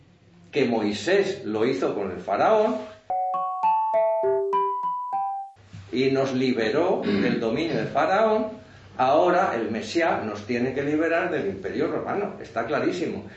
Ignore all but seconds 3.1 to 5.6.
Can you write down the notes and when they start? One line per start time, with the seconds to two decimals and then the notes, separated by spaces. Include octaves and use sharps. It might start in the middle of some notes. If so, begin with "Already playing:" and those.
Already playing: C#5 F#5
3.34 C#6
3.63 A5
3.94 E5
4.23 G4
4.53 B5
4.83 B5
5.13 G5